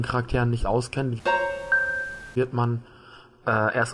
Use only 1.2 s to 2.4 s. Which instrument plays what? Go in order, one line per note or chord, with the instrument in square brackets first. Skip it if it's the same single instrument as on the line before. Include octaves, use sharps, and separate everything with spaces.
[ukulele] C5 C#5 A#5
[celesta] G6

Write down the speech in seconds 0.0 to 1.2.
Charakteren nicht auskennt,